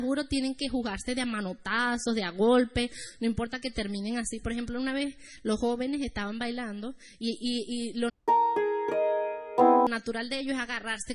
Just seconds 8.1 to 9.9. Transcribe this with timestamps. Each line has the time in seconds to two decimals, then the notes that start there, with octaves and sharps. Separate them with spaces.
8.28 A#4 A5 A#5
8.56 G#4
8.88 A#4 D#5
9.58 B3 C4 E4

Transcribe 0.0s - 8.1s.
juro, tienen que jugarse de a manotazos, de a golpe, no importa que terminen así. Por ejemplo, una vez los jóvenes estaban bailando y, y, lo